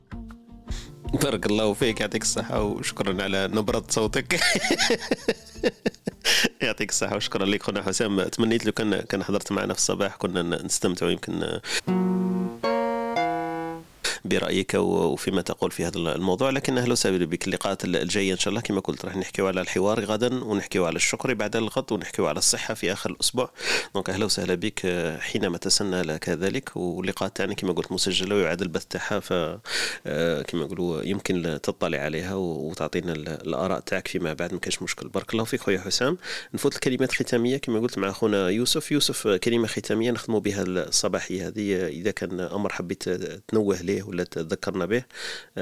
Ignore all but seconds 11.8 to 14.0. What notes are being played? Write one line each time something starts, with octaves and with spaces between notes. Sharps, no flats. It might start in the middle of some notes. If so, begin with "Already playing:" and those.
A#2 F#3
A#3 C#5
E3 F5